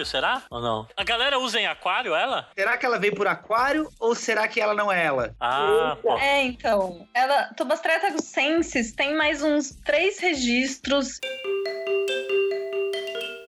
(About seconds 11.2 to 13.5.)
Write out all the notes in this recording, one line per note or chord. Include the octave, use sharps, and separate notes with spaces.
C5 D7 F7
G4
E5
G4
C5 E7 G7
G4
E5
G4
E5 G7
F7
A#4
E7 G7